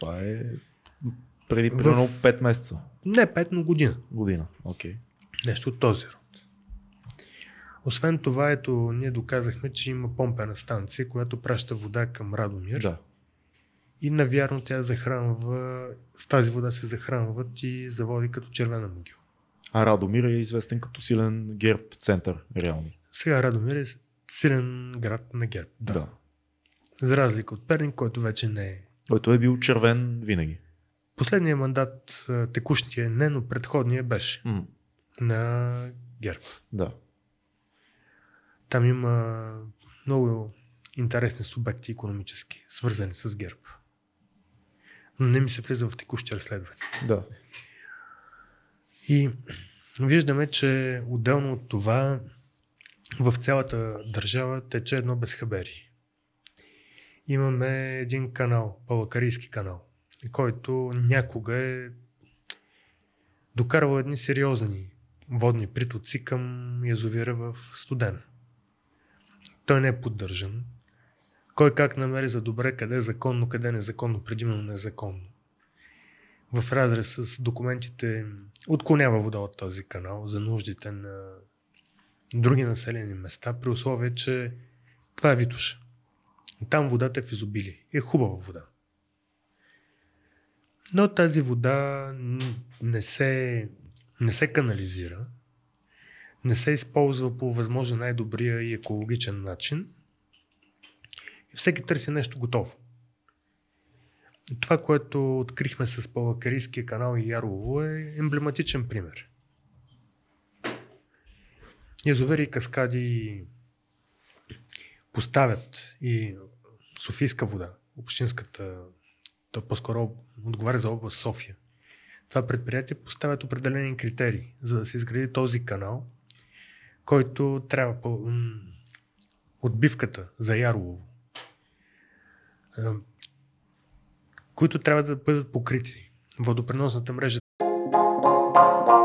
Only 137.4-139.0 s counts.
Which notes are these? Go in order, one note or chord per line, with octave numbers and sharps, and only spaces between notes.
F3 G#3 F4 G#4
F3 G#3 F4 G#4
C#3 F3 G#3 F4
C#3 F3 G#3 F4
A#2 A#3 F4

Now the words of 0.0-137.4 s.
това е преди В- примерно 5 месеца. Не 5, но година. Година. Окей. Нещо от този род. Освен това, ето, ние доказахме, че има помпена станция, която праща вода към Радомир. Да. И навярно тя захранва, с тази вода се захранват и заводи като червена могила. А Радомир е известен като силен герб център, реално. Сега Радомир е силен град на герб. Да. да. За разлика от Перник, който вече не е. Който е бил червен винаги. Последният мандат, а, текущия не, но предходния беше М, на герб. да. Там има много интересни субекти економически, свързани с ГЕРБ. Но не ми се влиза в текущи разследвания. Да. И виждаме, че отделно от това в цялата държава тече едно безхабери. Имаме един канал, Балакарийски канал, който някога е докарвал едни сериозни водни притоци към язовира в Студена. Той не е поддържан. Кой как намери за добре къде е законно, къде е незаконно, предимно незаконно. В разрез с документите отклонява вода от този канал за нуждите на други населени места, при условие, че това е Витуша. Там водата е в изобилие. Е хубава вода. Но тази вода не се, не се канализира, не се използва по възможно най-добрия и екологичен начин. И всеки търси нещо готово. Това, което открихме с Палакарийския канал и Ярлово е емблематичен пример. Язовери каскади поставят и Софийска вода, общинската, то по-скоро отговаря за област София. Това предприятие поставят определени критерии, за да се изгради този канал, който трябва по отбивката за Ярлово, които трябва да бъдат покрити. Водопреносната мрежа